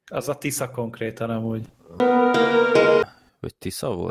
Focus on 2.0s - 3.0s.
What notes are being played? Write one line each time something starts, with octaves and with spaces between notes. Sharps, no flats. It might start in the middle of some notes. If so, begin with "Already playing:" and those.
Already playing: B3 A#4
A#3
G#3